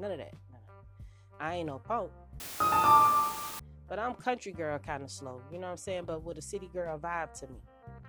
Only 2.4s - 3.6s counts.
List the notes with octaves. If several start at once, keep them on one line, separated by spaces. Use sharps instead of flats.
D#6
A5
D6
D6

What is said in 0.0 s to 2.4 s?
None of that. None of that. I ain't no punk,